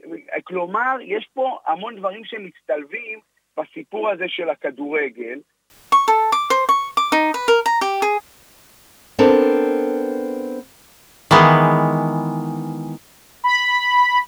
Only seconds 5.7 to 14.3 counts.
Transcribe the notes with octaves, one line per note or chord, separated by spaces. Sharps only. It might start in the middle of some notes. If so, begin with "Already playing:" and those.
C#6
A4
D6
C5
C#6
D6
D#4
B4
A#4
A#5
G4
G#4
B3 C4 D4 A4 A#4
D#3 E3 G#3 B3
B5